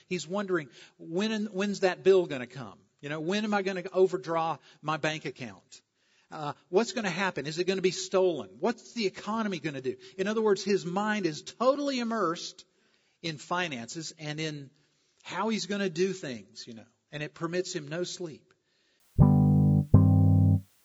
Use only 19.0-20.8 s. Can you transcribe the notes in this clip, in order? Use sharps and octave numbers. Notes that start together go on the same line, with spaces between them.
F#2 D3 G3 B3
G2 D#3 G3 C4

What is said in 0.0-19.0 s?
He's wondering, when, when's that bill to come? You know, when am I to overdraw my bank account? Uh, what's going to happen? Is it going to be stolen? What's the economy going to do? In other words, his mind is totally immersed in finances and in how he's going to do things, you know, and it permits him no sleep.